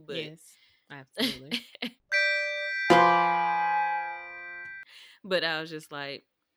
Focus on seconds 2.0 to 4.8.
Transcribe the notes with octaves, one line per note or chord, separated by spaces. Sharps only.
D5 G6 B6 D7
F3 F4 B4 G#5 C6 D6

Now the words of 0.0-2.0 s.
But yes, absolutely.